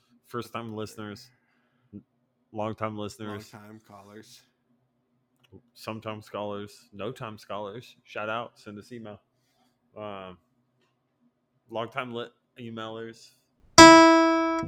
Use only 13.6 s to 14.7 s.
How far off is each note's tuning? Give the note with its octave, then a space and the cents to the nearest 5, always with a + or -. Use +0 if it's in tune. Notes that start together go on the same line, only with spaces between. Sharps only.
E4 -10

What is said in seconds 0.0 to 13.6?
first time listeners, long time Long listeners, time callers. Sometimes scholars, no time scholars. Shout out, send us email. Um, long time lit emailers,